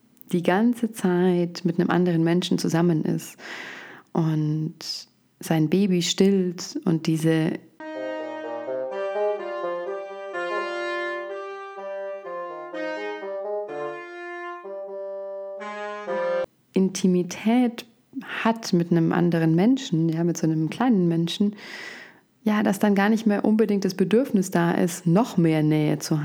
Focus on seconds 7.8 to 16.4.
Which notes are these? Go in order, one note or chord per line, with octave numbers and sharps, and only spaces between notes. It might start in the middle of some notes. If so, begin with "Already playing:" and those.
Already playing: D#4
C3
A#2
A#2
C3
G3 G4
G#3
G3 F4
F3
G3 G4
G3
F3 F4
G#3
G3
G4
G3 G4
F3 F4
D#3
F3 D#4
G#3
G3
G#3
D3 F4
G3
G3
G#3
F3 G3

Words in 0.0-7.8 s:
die ganze Zeit mit einem anderen Menschen zusammen ist und sein Baby stillt und diese